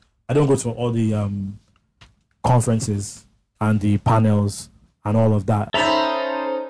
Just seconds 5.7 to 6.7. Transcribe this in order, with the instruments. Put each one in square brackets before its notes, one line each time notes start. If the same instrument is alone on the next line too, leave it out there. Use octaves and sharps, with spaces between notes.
[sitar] C#4 D#4 [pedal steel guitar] A4 A#5 B5 [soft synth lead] C5 [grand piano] E5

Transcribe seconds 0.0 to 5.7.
I don't go to all the um conferences and the panels and all of that.